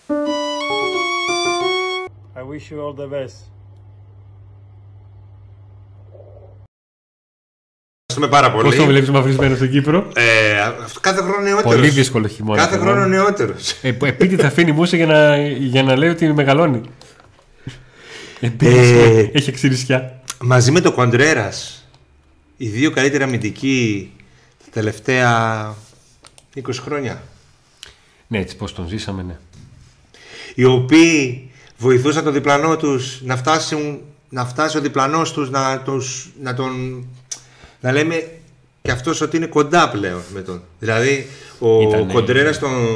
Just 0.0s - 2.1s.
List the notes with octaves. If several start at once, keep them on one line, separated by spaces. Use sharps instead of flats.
D4
D4 B5
C#6
G#4
F#4
F4 C#6
F4 D6
F4
F#4 C#6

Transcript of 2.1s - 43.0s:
I wish you all the best. Ευχαριστούμε πάρα πολύ. Πώς το βλέπεις μαυρισμένος στην Κύπρο; Ε, αυτό κάθε χρόνο νεότερος. Πολύ δύσκολο χειμώνα. Κάθε χειμώνα. χρόνο νεότερος. Ε, που επίτηδε θα αφήνει μουσα για να, για να λέει ότι μεγαλώνει. Επίτηδε Ε, έχει ξυρισιά. Μαζί με το Κοντρέρας, οι δύο καλύτερα αμυντικοί τα τελευταία 20 χρόνια. Ναι, έτσι πώς τον ζήσαμε, ναι. οι οποίοι βοηθούσαν τον διπλανό τους να φτάσουν να φτάσει ο διπλανός τους να, τους, να τον να λέμε και αυτός ότι είναι κοντά πλέον με τον δηλαδή ο Ήτανε- Κοντρέρας τον,